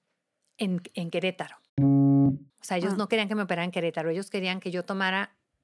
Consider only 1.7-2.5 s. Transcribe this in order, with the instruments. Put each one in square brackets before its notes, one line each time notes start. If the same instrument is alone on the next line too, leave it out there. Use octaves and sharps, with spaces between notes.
[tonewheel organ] C#3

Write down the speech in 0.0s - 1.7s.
En, en Querétaro.